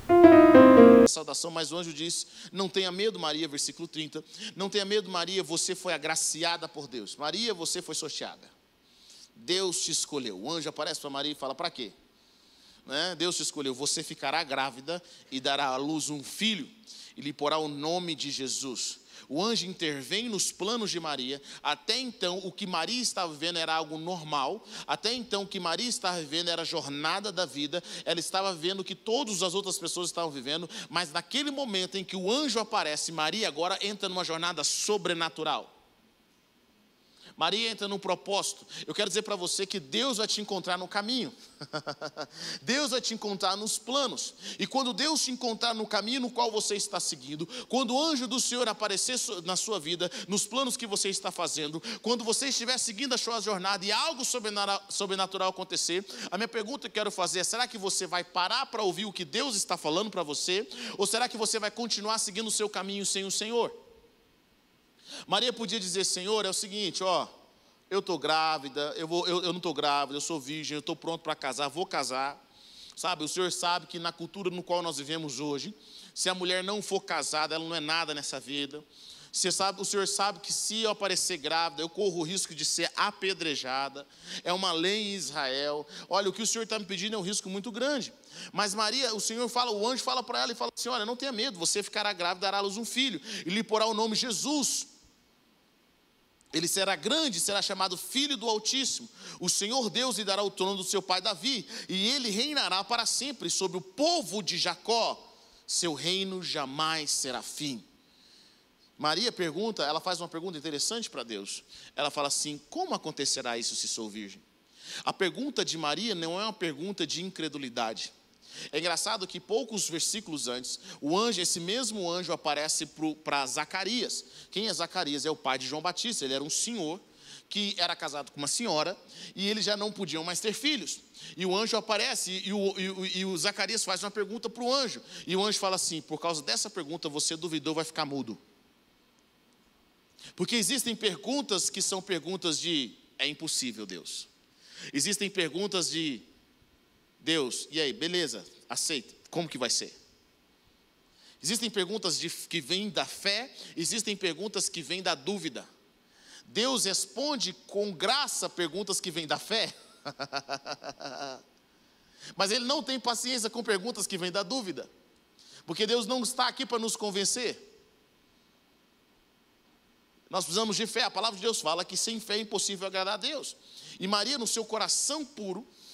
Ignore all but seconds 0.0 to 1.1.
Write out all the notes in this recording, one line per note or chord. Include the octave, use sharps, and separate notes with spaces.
F4
E4
D#4
C4
A#3